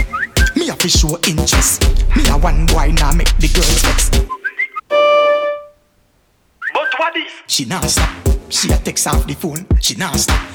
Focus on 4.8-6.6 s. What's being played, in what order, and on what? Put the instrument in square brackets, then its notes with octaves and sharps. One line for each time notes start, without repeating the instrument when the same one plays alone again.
[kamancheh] D5